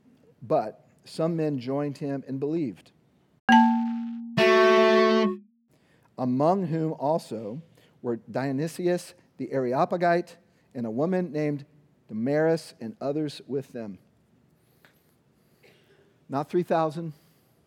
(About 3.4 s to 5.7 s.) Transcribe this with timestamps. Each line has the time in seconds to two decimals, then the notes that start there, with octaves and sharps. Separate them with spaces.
3.49 A#3 A5
4.38 A3 F#4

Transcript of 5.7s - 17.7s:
among whom also were Dionysius the Areopagite and a woman named Damaris and others with them. Not 3,000,